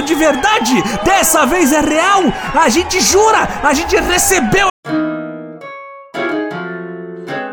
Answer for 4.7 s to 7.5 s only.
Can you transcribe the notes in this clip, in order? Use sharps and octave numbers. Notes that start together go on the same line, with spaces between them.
E3 A#3 B3 D#4
C#5
B3 E4 F4 G4 G#4 C#5
D#4 G#4
F3 F#3 A3 C4
F#3 G#3 C4 G#4 B4 C#5